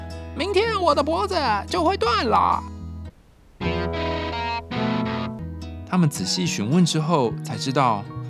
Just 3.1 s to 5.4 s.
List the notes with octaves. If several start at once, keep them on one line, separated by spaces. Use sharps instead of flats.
E2 F3
D#4 E4
F5 A#5
B2 F3 A3 B3
F2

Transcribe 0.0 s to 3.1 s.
明天我的脖子就会断了。